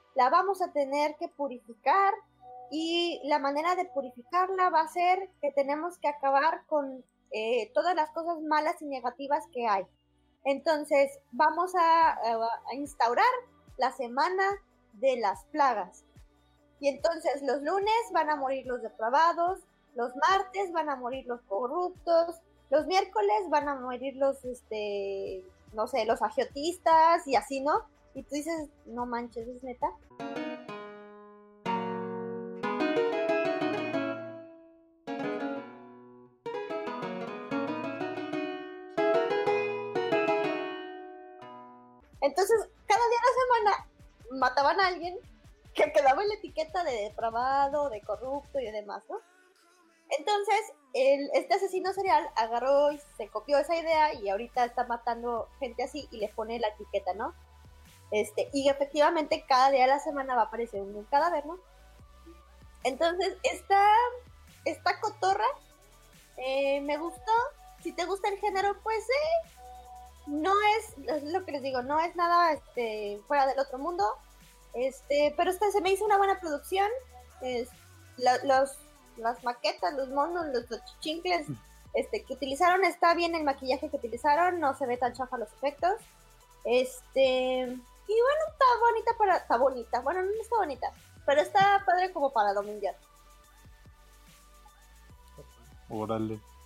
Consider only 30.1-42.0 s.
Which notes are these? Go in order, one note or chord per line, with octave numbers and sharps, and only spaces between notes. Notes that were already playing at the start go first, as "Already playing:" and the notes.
Already playing: B2
A#3 C#4
B3 D#4
G#3
A#2 F#3 A#3
G#3 B3
D#4 F#4
F#4 A#4
E4 G#4
E4 G#4
D#4 F#4
A#2 D#4 F#4
G#4
D#4 F#4
C#4 E4
A#3 C#4
C#4
G#3 B3
A#3 C#4
B2
A#4
G#4 B4
E4 G#4
G#3 B3
F#3 A#3
A#3
G#3 B3
A#2 A#3 C#4
B3 D#4
C#4 E4
D#4 F#4
D#4 F#4
D#4 F#4
E4 G#4
F#4 A#4
G#4 B4
A#2 G#4 B4
F#4 A#4
E4 G#4
E4 G#4
D#4 F#4
B2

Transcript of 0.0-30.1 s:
la vamos a tener que purificar y la manera de purificarla va a ser que tenemos que acabar con eh, todas las cosas malas y negativas que hay. Entonces vamos a, instaurar la semana de las plagas. Y entonces los lunes van a morir los depravados, los martes van a morir los corruptos, los miércoles van a morir los, este, no sé, los agiotistas y así, ¿no? Y tú dices, no manches, es neta.